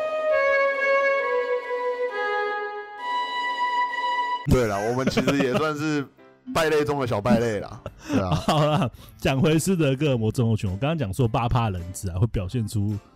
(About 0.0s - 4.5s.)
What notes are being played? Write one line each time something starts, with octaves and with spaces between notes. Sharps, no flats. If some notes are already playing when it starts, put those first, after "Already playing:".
Already playing: D#5
C#5
C#5
B4
B4
G#4
B5
B5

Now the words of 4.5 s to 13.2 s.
对了，我们其实也算是败类中的小败类啦，对啊， 好了，讲回斯德哥尔摩症候群，我刚刚讲说八趴人质啊会表现出